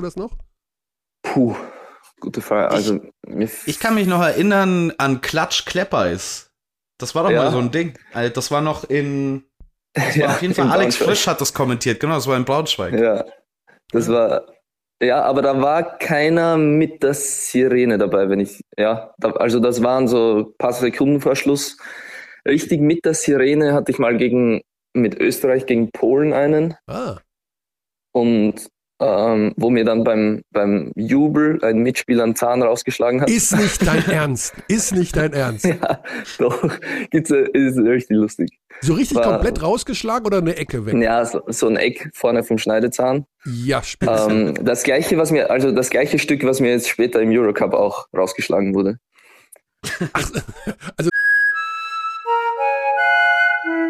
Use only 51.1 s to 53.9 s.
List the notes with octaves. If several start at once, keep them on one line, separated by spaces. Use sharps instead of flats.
G#6
E6
A#4 A#5
C#5 F#5 G#5
F5 G#5 F#6
E4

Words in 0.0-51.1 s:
du das noch? Puh, gute Frage. Also, mir Ich kann mich noch erinnern an Klatsch Kleppeis. Das war doch Ja. mal so ein Ding. Also, Das war noch in. War Ja, auf jeden Fall Alex. Frisch hat das kommentiert. Genau, das war in Braunschweig. Ja, das war, ja, aber da war keiner mit der Sirene dabei, wenn ich, ja, da, also das waren so ein paar Sekunden vor Schluss. Richtig mit der Sirene hatte ich mal gegen, mit Österreich gegen Polen einen Ah, und ähm, wo mir dann beim, beim Jubel ein Mitspieler einen Zahn rausgeschlagen hat. ist nicht dein Ernst. Ist nicht dein Ernst. ja, doch, gibt's, ist richtig lustig. So richtig War- komplett rausgeschlagen oder eine Ecke weg? Ja, so, so ein Eck vorne vom Schneidezahn. Ja, spitze. Ähm, das gleiche, was mir, also das gleiche Stück, was mir jetzt später im Eurocup auch rausgeschlagen wurde. Also